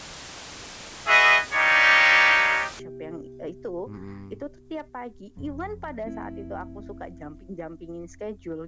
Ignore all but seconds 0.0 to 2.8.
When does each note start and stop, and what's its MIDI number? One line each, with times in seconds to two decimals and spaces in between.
1.07 1.36 66
1.07 1.36 68
1.07 1.36 71
1.07 1.36 75
1.07 1.36 76
1.53 2.63 55
1.53 2.63 58
1.53 2.63 62
1.53 2.63 63
1.53 2.63 67
1.53 2.63 73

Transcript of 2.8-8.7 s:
shop yang itu hmm. itu tuh tiap pagi even pada saat itu aku suka jumping jumpingin schedule